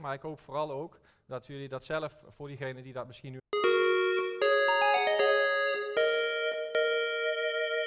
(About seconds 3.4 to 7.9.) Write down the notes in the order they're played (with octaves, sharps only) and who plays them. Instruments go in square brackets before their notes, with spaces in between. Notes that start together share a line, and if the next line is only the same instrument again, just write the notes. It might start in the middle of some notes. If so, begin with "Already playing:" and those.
[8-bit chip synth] G#4
F#4 A#4
G#4 C#5
A#5
G#5
F#5
D#5
G#4 C#5
A#4 D#5
A#4 D#5